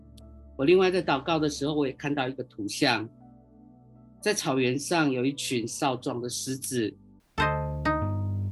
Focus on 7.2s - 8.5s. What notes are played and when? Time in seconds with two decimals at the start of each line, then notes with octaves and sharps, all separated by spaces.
7.38 D2 D3 A4 C5 D#5
7.85 D#4
8.02 G2 B3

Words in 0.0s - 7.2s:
我另外在祷告的时候，我也看到一个图像，在草原上有一群少壮的狮子